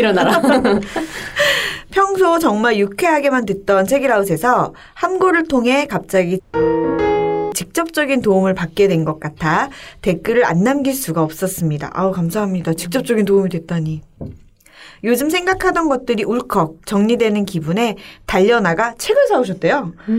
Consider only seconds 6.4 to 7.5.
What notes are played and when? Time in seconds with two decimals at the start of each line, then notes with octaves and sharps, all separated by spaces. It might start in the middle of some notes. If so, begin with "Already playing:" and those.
6.54 E3 A#4
6.84 C#4
6.99 G#4
7.14 E3